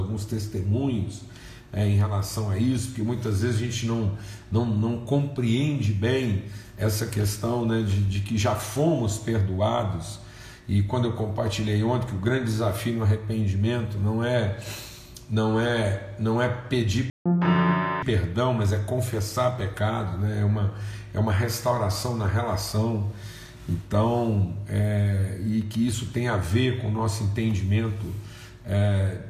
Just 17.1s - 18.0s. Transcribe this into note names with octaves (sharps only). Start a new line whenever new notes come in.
F3
F#2 D3